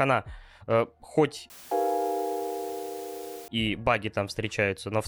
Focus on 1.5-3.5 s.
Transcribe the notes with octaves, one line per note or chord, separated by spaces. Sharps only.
D#4 G4 A#4 B4 F5 G#5